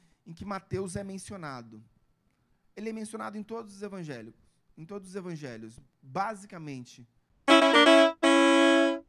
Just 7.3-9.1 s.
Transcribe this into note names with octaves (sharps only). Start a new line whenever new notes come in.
C#4 E4
C#4 E4
A#3 D4
C#4 E4
C#4 E4